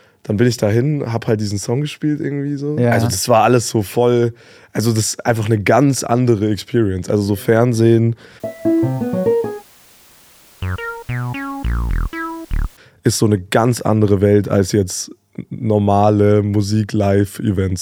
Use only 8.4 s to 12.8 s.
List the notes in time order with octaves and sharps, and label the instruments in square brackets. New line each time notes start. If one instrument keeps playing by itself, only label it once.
[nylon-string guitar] E5
E4
C3
B3
F#3
A#4
G#4
[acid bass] F#2
A#4
B2
C#4
A#1
E1
E4
D1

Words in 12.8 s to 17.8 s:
ist so eine ganz andere Welt als jetzt normale Musik-Live-Events.